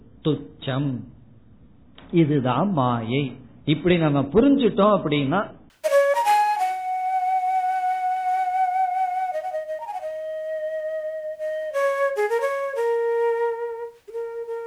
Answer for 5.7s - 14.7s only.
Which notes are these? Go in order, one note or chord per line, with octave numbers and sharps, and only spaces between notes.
D#5
C#5
A#5
G#5
F#5
D#5
F#5
D#5
D#5
A#5
G#5
F#5
D#5
D#5
C#5
G#4
A#4
C#5
A#4
G#4
A#4
A#4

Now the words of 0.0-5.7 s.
துச்சம். இதுதான் மாயை. இப்படி நம்ம புரிஞ்சுட்டோம் அப்படின்னா